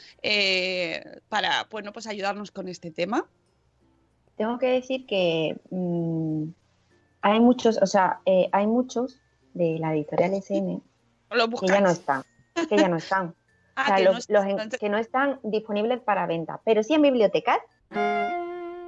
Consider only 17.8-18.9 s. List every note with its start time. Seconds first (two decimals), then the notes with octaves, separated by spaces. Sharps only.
17.92 G#3 F5
18.31 F4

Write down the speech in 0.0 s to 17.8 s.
eh, para, bueno, pues ayudarnos con este tema. Tengo que decir que mm, hay muchos, o sea, eh, hay muchos de la editorial SM que ya no están, que ya no están. Ah, o sea, que los, no están. los en- que no están disponibles para venta, pero sí en bibliotecas,